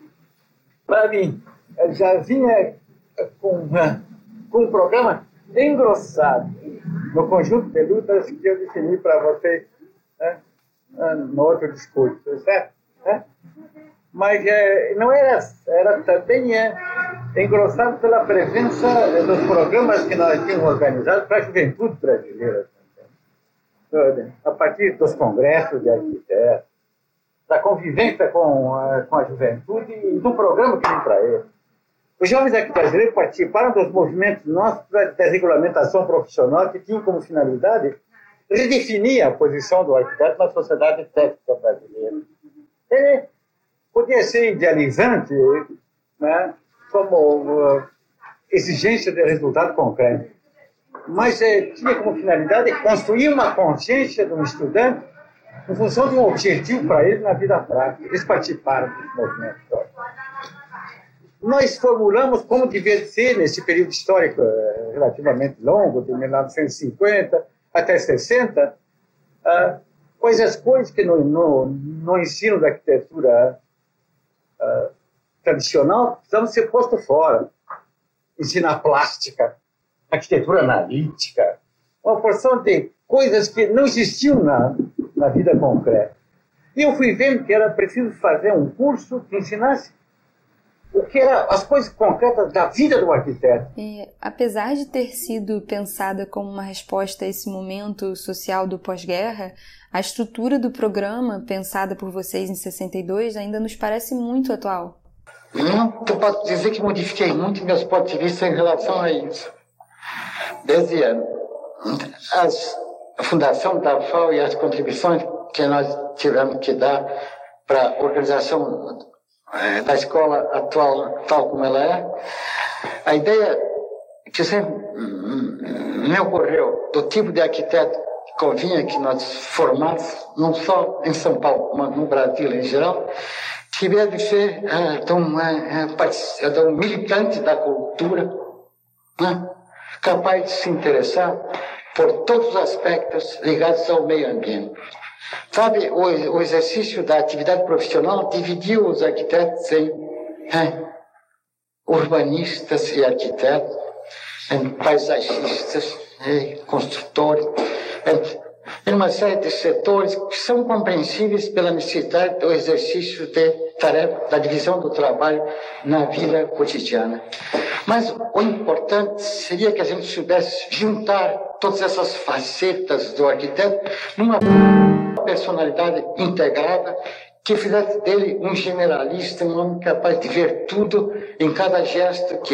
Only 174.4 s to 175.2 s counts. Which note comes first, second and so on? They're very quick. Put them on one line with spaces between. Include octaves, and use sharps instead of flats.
A3 G3 D#3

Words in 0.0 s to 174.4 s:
para mim, já vinha com, com um programa engrossado no conjunto de lutas que eu defini para vocês né, no outro discurso, certo? É? Mas é, não era, era também é, engrossado pela presença dos programas que nós tínhamos organizados para a juventude brasileira. A partir dos congressos de arquitetos, da convivência com a, com a juventude e do programa que vem para ele. Os jovens aqui brasileiros participaram dos movimentos nossos da desregulamentação profissional que tinham como finalidade redefinir a posição do arquiteto na sociedade técnica brasileira. Ele podia ser idealizante né, como uh, exigência de resultado concreto, mas eh, tinha como finalidade construir uma consciência do estudante em função de um objetivo para eles na vida prática. Eles participaram desse movimento histórico. Nós formulamos como devia ser, nesse período histórico eh, relativamente longo, de 1950 até 60, uh, ah, coisas, coisas que no, no, no ensino da arquitetura tradicional precisam ser posto fora. Ensinar plástica, arquitetura analítica, uma porção de coisas que não existiam na, na vida concreta. E eu fui vendo que era preciso fazer um curso que ensinasse o que eram as coisas concretas da vida do arquiteto. E, apesar de ter sido pensada como uma resposta a esse momento social do pós-guerra, a estrutura do programa, pensada por vocês em 62, ainda nos parece muito atual. Não, eu posso dizer que modifiquei muito meus pontos de vista em relação a isso. Desde as a fundação da FAO e as contribuições que nós tivemos que dar para a organização da escola atual, tal como ela é, a ideia que sempre me ocorreu do tipo de arquiteto que convinha que nós formássemos, não só em São Paulo, mas no Brasil em geral, que deve ser é, um, é, militante da cultura, né? capaz de se interessar por todos os aspectos ligados ao meio ambiente. Sabe, o, o exercício da atividade profissional dividiu os arquitetos em urbanistas e arquitetos, em paisagistas e construtores, em uma série de setores que são compreensíveis pela necessidade do exercício de tarefa, da divisão do trabalho na vida cotidiana. Mas o importante seria que a gente soubesse juntar todas essas facetas do arquiteto numa